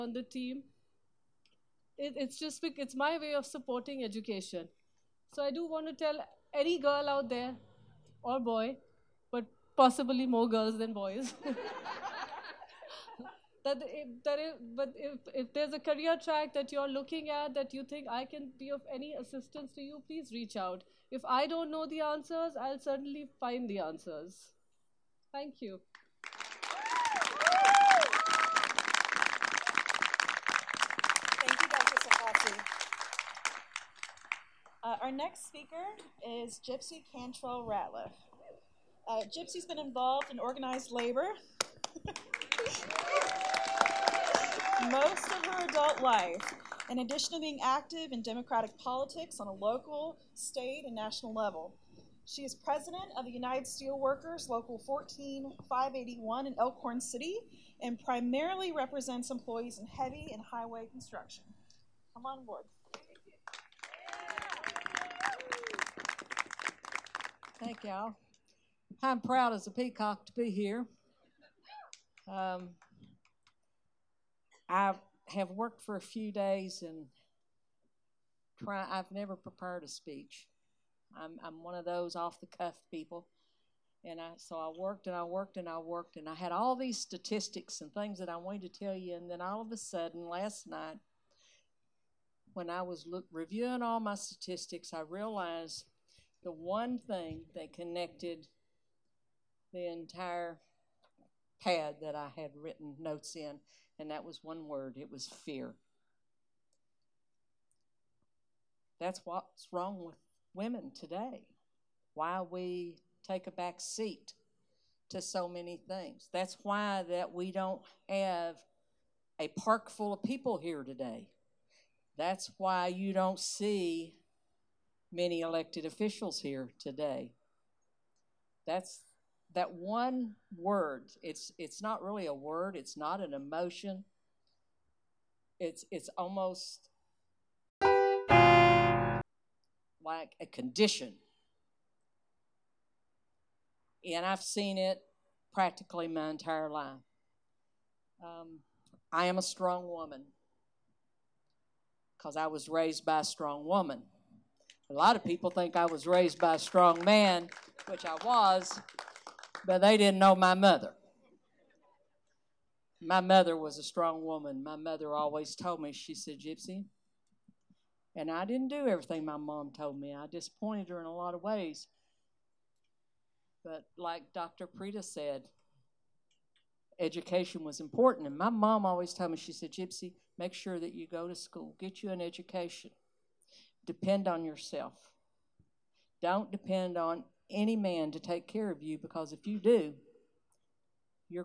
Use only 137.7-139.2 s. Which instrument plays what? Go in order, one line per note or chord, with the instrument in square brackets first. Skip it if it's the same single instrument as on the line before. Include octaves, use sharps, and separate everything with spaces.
[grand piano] G4 B4
[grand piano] G#1 B2 G#5 [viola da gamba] F4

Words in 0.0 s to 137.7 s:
on the team, it, it's just it's my way of supporting education. So I do want to tell any girl out there or boy, but possibly more girls than boys. that if, that if, but if, if there's a career track that you're looking at that you think I can be of any assistance to you, please reach out. If I don't know the answers, I'll certainly find the answers. Thank you. Thank you, Dr. Safati. Uh, our next speaker is Gypsy Cantrell Ratliff. Uh, Gypsy's been involved in organized labor most of her adult life, in addition to being active in democratic politics on a local, state, and national level. She is president of the United Steelworkers Local 14581 in Elkhorn City and primarily represents employees in heavy and highway construction. Come on board. Thank y'all. I'm proud as a peacock to be here. Um, I have worked for a few days and try. I've never prepared a speech. I'm I'm one of those off the cuff people. And I so I worked and I worked and I worked and I had all these statistics and things that I wanted to tell you and then all of a sudden last night when I was look, reviewing all my statistics I realized the one thing that connected the entire pad that I had written notes in and that was one word it was fear. That's what's wrong with women today, why we take a back seat to so many things. That's why that we don't have a park full of people here today. That's why you don't see many elected officials here today. That's that one word. It's it's not really a word, it's not an emotion. It's it's almost